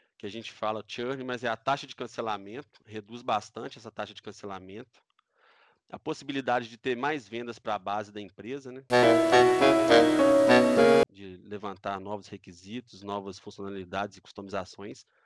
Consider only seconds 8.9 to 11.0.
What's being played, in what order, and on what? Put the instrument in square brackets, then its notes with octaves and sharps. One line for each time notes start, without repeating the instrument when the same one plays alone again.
[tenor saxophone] B2
[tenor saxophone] A#2 [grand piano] E4
[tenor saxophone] B2 [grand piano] F#4
[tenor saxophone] C#3 [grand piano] E4
[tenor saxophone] A#2 [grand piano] D#4
[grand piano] C#4
[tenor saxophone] B2 [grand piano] B3
[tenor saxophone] C#3 [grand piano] A#3